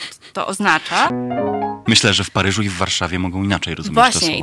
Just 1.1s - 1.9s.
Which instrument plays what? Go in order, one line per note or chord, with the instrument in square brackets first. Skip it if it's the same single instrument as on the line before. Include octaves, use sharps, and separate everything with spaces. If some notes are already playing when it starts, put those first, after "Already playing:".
Already playing: [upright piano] B2 B3
F5
G#2 G#3 C#4 D5
F#5
F5
G#5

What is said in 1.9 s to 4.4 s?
Myślę, że w Paryżu i w Warszawie mogą inaczej rozumieć Właśnie, to słowo.